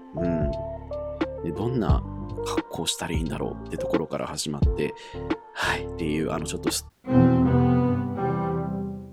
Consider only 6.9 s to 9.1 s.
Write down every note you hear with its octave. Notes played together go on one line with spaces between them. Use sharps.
E2 B2 C4
F2 C3 B3
G2
E2 C3 G3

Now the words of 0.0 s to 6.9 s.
うん。で、どんな格好したらいいんだろうってところから始まって、はい、っていう、あの、ちょっと